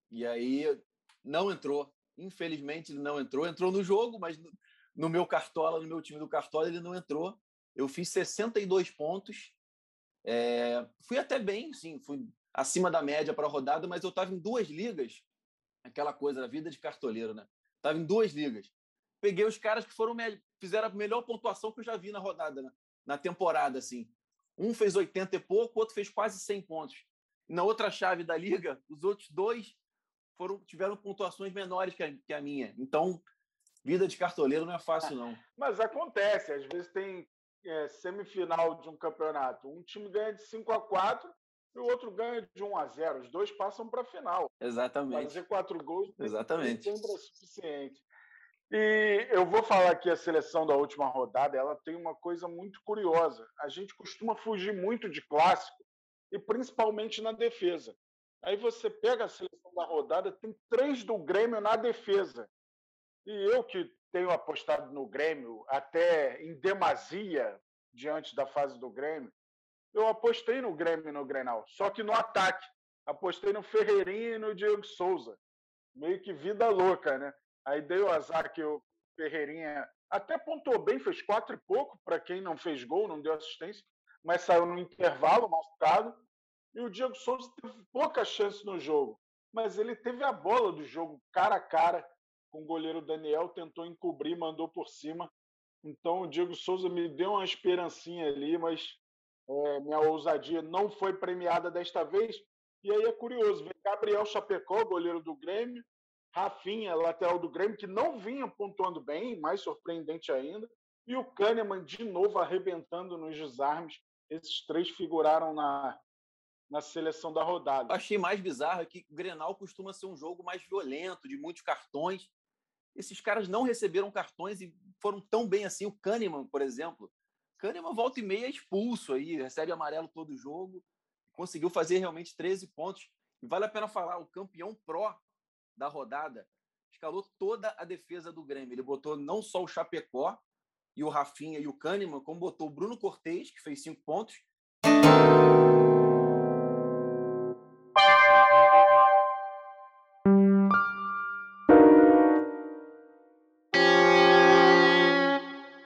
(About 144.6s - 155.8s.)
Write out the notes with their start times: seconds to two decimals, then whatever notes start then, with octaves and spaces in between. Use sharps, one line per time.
144.84 A3 D4 D#5
145.03 B2 D#3 C4 D#4 A4
147.96 D5 G5 C6
150.25 G3
150.71 D6 F6
151.69 D4 D#4 F#4 A#4 B4 F5
153.75 F3 C#4 G4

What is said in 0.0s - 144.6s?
E aí não entrou. Infelizmente ele não entrou. Entrou no jogo, mas no meu cartola, no meu time do cartola, ele não entrou. Eu fiz 62 pontos. É, fui até bem, sim, fui acima da média para a rodada, mas eu estava em duas ligas. Aquela coisa da vida de cartoleiro, né? Estava em duas ligas. Peguei os caras que foram fizeram a melhor pontuação que eu já vi na rodada, né? na temporada, assim. Um fez 80 e pouco, o outro fez quase 100 pontos. Na outra chave da liga, os outros dois foram tiveram pontuações menores que a, que a minha. Então, vida de cartoleiro não é fácil, não. Mas acontece, às vezes tem é, semifinal de um campeonato, um time ganha de 5 a 4 e o outro ganha de 1 a 0. Os dois passam para a final. Exatamente. Fazer quatro gols Exatamente. sempre é suficiente. E eu vou falar aqui a seleção da última rodada, ela tem uma coisa muito curiosa. A gente costuma fugir muito de clássico, e principalmente na defesa. Aí você pega a seleção da rodada, tem três do Grêmio na defesa. E eu que tenho apostado no Grêmio até em demasia diante da fase do Grêmio. Eu apostei no Grêmio no Grenal, só que no ataque. Apostei no Ferreirinha e no Diego Souza. Meio que vida louca, né? Aí o azar que o Ferreirinha até pontuou bem, fez quatro e pouco, para quem não fez gol, não deu assistência, mas saiu no intervalo, machucado. E o Diego Souza teve pouca chance no jogo, mas ele teve a bola do jogo cara a cara com o goleiro Daniel, tentou encobrir, mandou por cima. Então o Diego Souza me deu uma esperancinha ali, mas é, minha ousadia não foi premiada desta vez. E aí é curioso, vem Gabriel Chapecó, goleiro do Grêmio, Rafinha, lateral do Grêmio, que não vinha pontuando bem, mais surpreendente ainda, e o Kahneman de novo arrebentando nos desarmes. Esses três figuraram na, na seleção da rodada. Achei mais bizarro que o Grenal costuma ser um jogo mais violento, de muitos cartões esses caras não receberam cartões e foram tão bem assim. O Kahneman, por exemplo. Kahneman volta e meia expulso aí, recebe amarelo todo jogo, conseguiu fazer realmente 13 pontos. E vale a pena falar, o campeão pró da rodada escalou toda a defesa do Grêmio. Ele botou não só o Chapecó e o Rafinha e o Kahneman, como botou o Bruno Cortez, que fez 5 pontos,